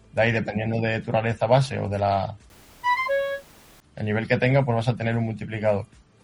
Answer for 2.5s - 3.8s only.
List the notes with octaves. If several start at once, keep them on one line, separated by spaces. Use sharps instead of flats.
B5
C6
C#5